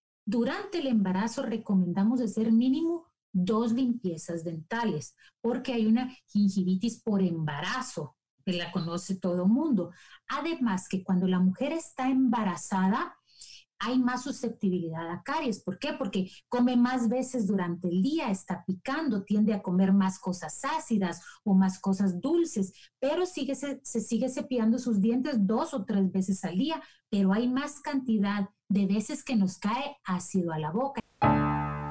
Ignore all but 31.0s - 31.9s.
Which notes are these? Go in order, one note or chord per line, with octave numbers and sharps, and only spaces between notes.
D2 A3 G#5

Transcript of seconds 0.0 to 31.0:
durante el embarazo recomendamos hacer mínimo dos limpiezas dentales, porque hay una gingivitis por embarazo, la conoce todo mundo. Además que cuando la mujer está embarazada, hay más susceptibilidad a caries. ¿Por qué? Porque come más veces durante el día, está picando, tiende a comer más cosas ácidas o más cosas dulces, pero sigue, se, sigue cepillando sus dientes dos o tres veces al día, pero hay más cantidad de veces que nos cae ácido a la boca.